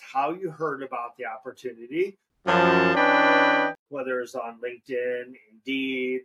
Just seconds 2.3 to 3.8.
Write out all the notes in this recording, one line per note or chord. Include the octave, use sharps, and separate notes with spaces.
F#2 F3 A5
E3 C#4 D4 B4 D#5 G5